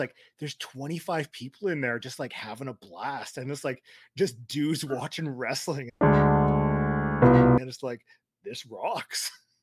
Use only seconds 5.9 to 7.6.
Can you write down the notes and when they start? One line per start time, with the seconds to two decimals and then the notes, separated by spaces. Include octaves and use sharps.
6.01 D2 D3 G#3 D4
7.22 C2 B2 B3 F4